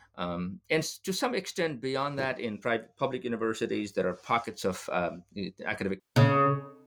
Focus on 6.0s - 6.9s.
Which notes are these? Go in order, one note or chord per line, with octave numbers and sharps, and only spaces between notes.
C#3